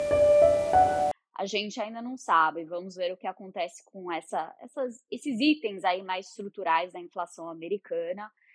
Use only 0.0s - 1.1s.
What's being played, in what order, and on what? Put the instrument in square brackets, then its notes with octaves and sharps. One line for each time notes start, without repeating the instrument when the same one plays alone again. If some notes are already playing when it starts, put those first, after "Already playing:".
Already playing: [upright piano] D5
D5
E5
F#5